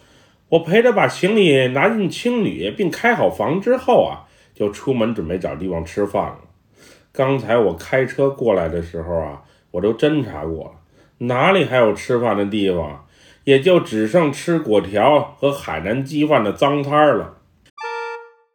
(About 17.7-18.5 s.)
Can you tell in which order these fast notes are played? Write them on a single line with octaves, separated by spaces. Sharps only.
D6 A5 A#4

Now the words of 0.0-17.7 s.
我陪着把行李拿进青旅，并开好房之后啊，就出门准备找地方吃饭了。刚才我开车过来的时候啊，我都侦查过了，哪里还有吃饭的地方？也就只剩吃果条和海南鸡饭的脏摊了。